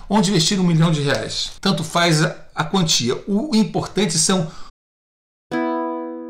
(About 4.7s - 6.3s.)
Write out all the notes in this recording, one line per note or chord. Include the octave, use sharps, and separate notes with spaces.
B3 E4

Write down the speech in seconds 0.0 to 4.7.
Onde investir um milhão de reais? Tanto faz a, a quantia. O importante são